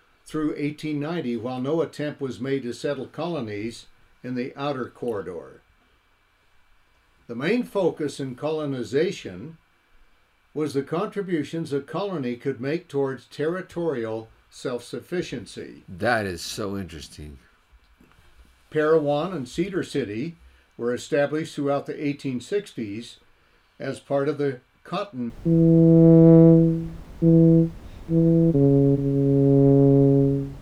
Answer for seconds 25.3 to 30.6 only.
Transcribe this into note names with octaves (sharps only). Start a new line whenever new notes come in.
E3
E3
E3
C#3
C#3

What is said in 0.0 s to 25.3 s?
through 1890 while no attempt was made to settle colonies in the outer corridor. The main focus in colonization was the contributions a colony could make towards territorial self sufficiency. That is so interesting. Parowan and Cedar City were established throughout the 1860s as part of the Cotton